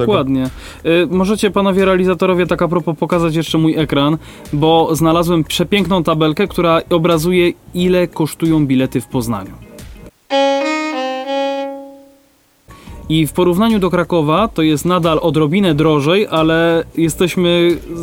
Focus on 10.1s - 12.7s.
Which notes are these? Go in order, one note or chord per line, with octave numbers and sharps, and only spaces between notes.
C#4
D#4
C4
C#4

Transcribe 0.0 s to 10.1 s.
Dokładnie. Y, możecie panowie realizatorowie tak a propos pokazać jeszcze mój ekran, bo znalazłem przepiękną tabelkę, która obrazuje ile kosztują bilety w Poznaniu.